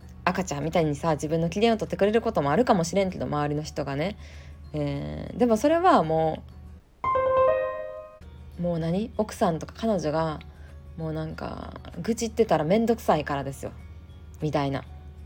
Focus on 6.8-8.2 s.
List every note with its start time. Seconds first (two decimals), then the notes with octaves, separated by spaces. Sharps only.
7.04 C6
7.15 C5
7.26 C5
7.37 C5
7.48 D#5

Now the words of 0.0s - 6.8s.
赤ちゃんみたいにさ自分の機嫌を取ってくれることもあるかもしれんけど周りの人がね、えーでもそれはも